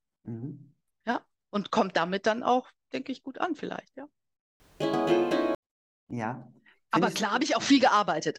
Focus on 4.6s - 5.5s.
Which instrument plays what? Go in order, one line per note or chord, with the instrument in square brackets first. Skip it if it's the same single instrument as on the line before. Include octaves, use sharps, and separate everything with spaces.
[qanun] G#3 C#4 E4
B3
B3 F4 A4 C5
C#4 D#4 E4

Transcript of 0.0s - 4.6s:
Mhm. Ja. Und kommt damit dann auch, denke ich, gut an, vielleicht, ja.